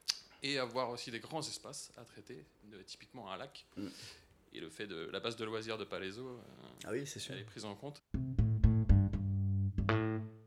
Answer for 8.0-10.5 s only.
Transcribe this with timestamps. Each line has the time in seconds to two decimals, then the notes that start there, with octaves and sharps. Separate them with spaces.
8.14 C3
8.39 A2
8.64 A2
8.89 G2
9.13 G2
9.78 G2
9.89 A2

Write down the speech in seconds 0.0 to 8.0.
et avoir aussi des grands espaces à traiter, de- typiquement un lac. Mm. Et le fait de la base de loisirs de Palaiso, euh, Ah oui, c'est sûr. elle est prise en compte.